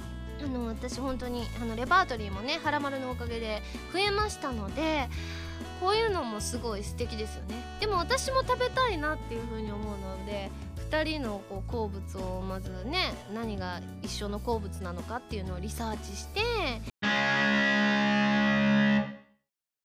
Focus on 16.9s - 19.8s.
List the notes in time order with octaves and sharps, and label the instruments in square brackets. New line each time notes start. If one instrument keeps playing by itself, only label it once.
[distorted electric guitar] G#3 C#4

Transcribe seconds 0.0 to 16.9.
あの私本当にあのレパートリーもねはらまるのおかげで増えましたのでこういうのもすごい素敵ですよね。でも私も食べたいなっていうふうに思うので 2人のこう好物をまずね何が一緒の好物なのかっていうのをリサーチして